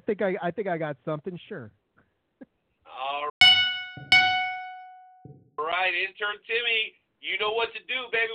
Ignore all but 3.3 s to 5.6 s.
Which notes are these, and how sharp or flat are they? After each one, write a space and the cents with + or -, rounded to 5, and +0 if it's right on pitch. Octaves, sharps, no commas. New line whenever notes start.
F#5 -10
F#5 +0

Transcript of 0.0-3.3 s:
think I I think I got something. Sure. All